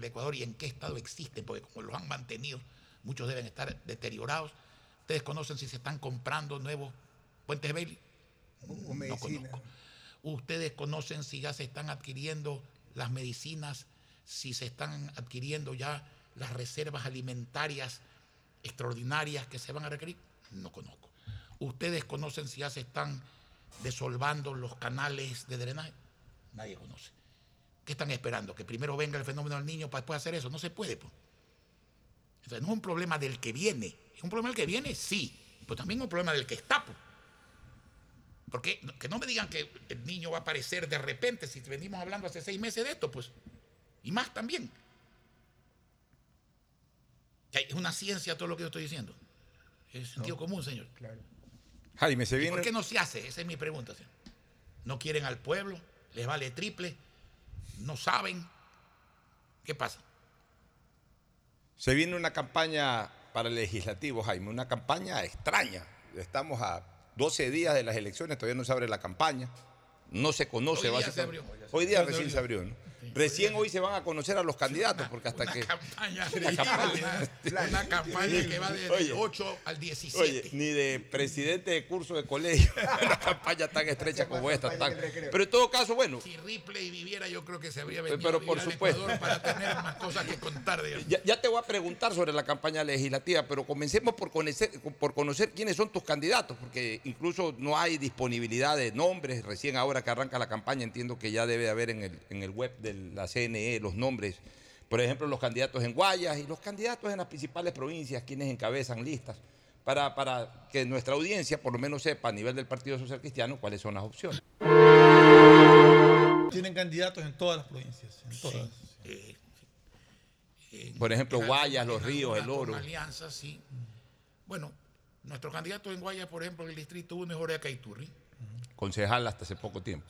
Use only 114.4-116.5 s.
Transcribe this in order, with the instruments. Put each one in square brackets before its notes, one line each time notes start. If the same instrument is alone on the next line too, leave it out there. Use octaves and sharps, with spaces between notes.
[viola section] D#3 F4 A4 C6